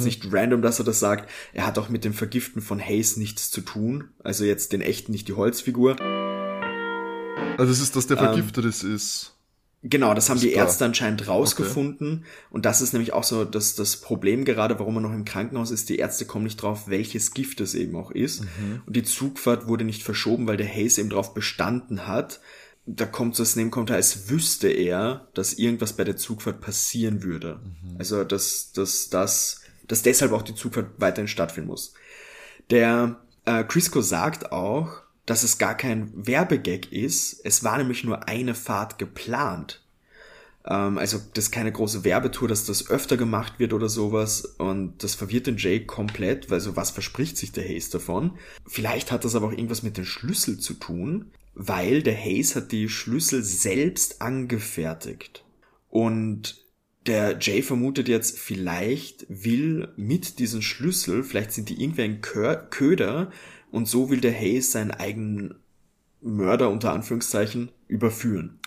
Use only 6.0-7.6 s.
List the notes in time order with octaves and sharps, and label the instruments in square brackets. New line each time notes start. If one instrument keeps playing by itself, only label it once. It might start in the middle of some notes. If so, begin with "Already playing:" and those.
Already playing: [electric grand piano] G3 B3 E4 [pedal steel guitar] D5
[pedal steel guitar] A#4
[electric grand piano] D3 F3 A#3 C#4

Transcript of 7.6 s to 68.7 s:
Also es ist, dass der vergiftet ähm, ist. Genau, das haben die Ärzte anscheinend rausgefunden. Okay. Und das ist nämlich auch so das, das Problem gerade, warum er noch im Krankenhaus ist. Die Ärzte kommen nicht drauf, welches Gift es eben auch ist. Mhm. Und die Zugfahrt wurde nicht verschoben, weil der Hayes eben darauf bestanden hat. Da kommt so das Nebenkommentar, als wüsste er, dass irgendwas bei der Zugfahrt passieren würde. Mhm. Also, dass, dass, dass, dass deshalb auch die Zugfahrt weiterhin stattfinden muss. Der äh, Crisco sagt auch, dass es gar kein Werbegag ist. Es war nämlich nur eine Fahrt geplant. Ähm, also das ist keine große Werbetour, dass das öfter gemacht wird oder sowas. Und das verwirrt den Jay komplett, weil so was verspricht sich der Hayes davon. Vielleicht hat das aber auch irgendwas mit den Schlüssel zu tun, weil der Hayes hat die Schlüssel selbst angefertigt. Und der Jay vermutet jetzt, vielleicht will mit diesen Schlüssel, vielleicht sind die irgendwie ein Köder, und so will der Hayes seinen eigenen Mörder unter Anführungszeichen überführen.